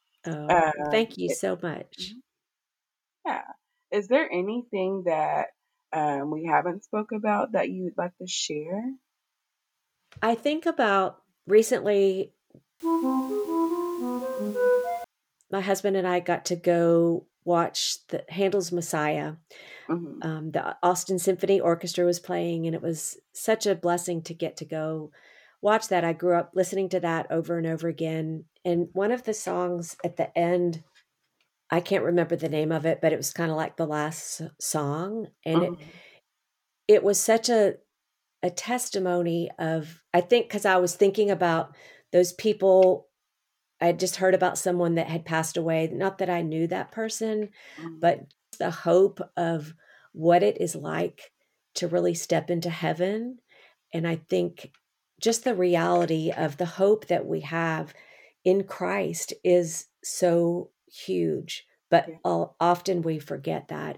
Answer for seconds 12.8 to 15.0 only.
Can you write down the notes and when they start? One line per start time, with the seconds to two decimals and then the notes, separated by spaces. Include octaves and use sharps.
12.83 E4
13.02 C4
13.29 G#4
13.46 E4
13.69 F4
13.99 B3
14.21 C5
14.39 G#3
14.53 B4
14.85 F5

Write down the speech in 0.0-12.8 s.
Oh, uh, thank you so much. Mm-hmm. Yeah. Is there anything that um, we haven't spoke about that you would like to share? I think about recently,